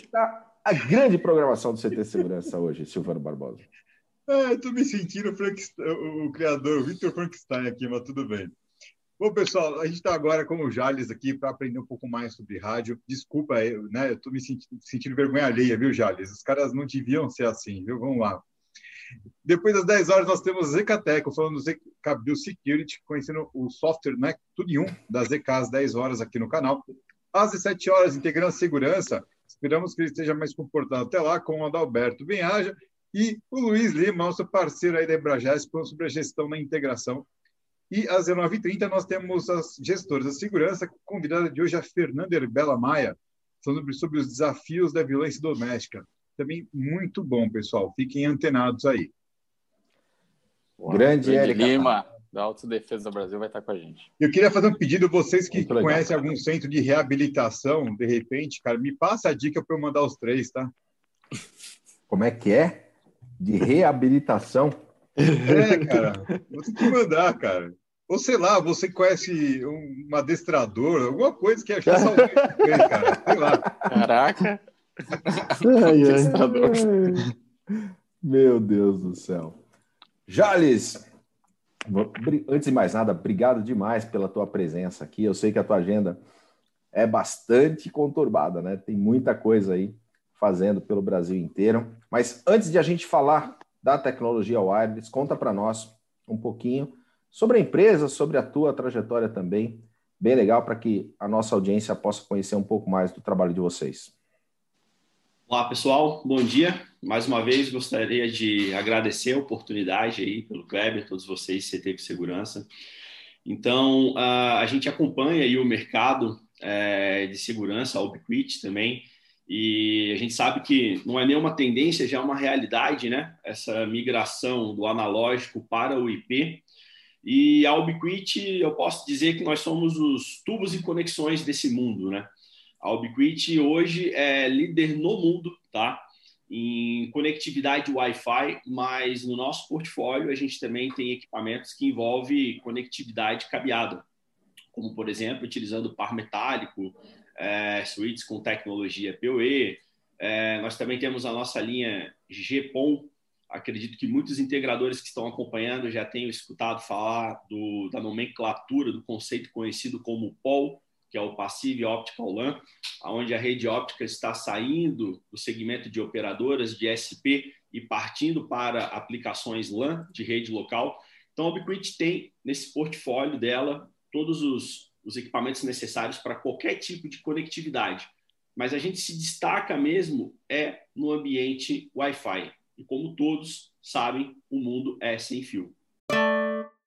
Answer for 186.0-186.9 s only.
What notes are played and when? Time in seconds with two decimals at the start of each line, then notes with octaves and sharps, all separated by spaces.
186.10 A3 D5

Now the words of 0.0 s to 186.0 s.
Está a grande programação do CT Segurança hoje, Silvano Barbosa. É, Estou me sentindo o, o criador, o Victor Frankenstein aqui, mas tudo bem. Bom, pessoal, a gente está agora com o Jales aqui para aprender um pouco mais sobre rádio. Desculpa, eu, né? Eu estou me sentindo, sentindo, vergonha alheia, viu, Jales? Os caras não deviam ser assim, viu? Vamos lá. Depois das 10 horas, nós temos Zecateco, falando do Zcabil Security, conhecendo o software, né? Tudo em um, das ZK às 10 horas aqui no canal. Às 17 horas, integrando segurança. Esperamos que ele esteja mais comportado até lá, com o Adalberto Benhaja e o Luiz Lima, nosso parceiro aí da Embrages, sobre a gestão da integração. E às 19h30 nós temos as gestoras da segurança, convidada de hoje a Fernanda Herbela Maia, falando sobre os desafios da violência doméstica. Também muito bom, pessoal. Fiquem antenados aí. Grande Érica Lima, da Autodefesa do Brasil, vai estar com a gente. Eu queria fazer um pedido, vocês que conhecem algum centro de reabilitação, de repente, cara, me passa a dica para eu mandar os três, tá? Como é que é? de reabilitação. É, cara, você tem que mandar, cara. Ou sei lá, você conhece um adestrador, alguma coisa que achar saudável, cara. Sei lá. Caraca. adestrador. Meu Deus do céu. Jales, antes de mais nada, obrigado demais pela tua presença aqui. Eu sei que a tua agenda é bastante conturbada, né? Tem muita coisa aí fazendo pelo Brasil inteiro. Mas antes de a gente falar da tecnologia wireless, conta para nós um pouquinho sobre a empresa, sobre a tua trajetória também. Bem legal para que a nossa audiência possa conhecer um pouco mais do trabalho de vocês. Olá, pessoal. Bom dia. Mais uma vez, gostaria de agradecer a oportunidade aí pelo Kleber, todos vocês, CT Segurança. Então, a gente acompanha aí o mercado é, de segurança, a Ubiquit também, e a gente sabe que não é nenhuma tendência, já é uma realidade, né? Essa migração do analógico para o IP. E a Ubiquiti, eu posso dizer que nós somos os tubos e conexões desse mundo, né? A Ubiquiti hoje é líder no mundo, tá? Em conectividade Wi-Fi, mas no nosso portfólio a gente também tem equipamentos que envolvem conectividade cabeada, como por exemplo utilizando par metálico, é, suítes com tecnologia PoE. É, nós também temos a nossa linha GPON. Acredito que muitos integradores que estão acompanhando já tenham escutado falar do, da nomenclatura do conceito conhecido como POL, que é o Passive Optical LAN, onde a rede óptica está saindo do segmento de operadoras de SP e partindo para aplicações LAN de rede local. Então, a Ubiquiti tem nesse portfólio dela todos os os equipamentos necessários para qualquer tipo de conectividade. Mas a gente se destaca mesmo é no ambiente Wi-Fi. E como todos sabem, o mundo é sem fio.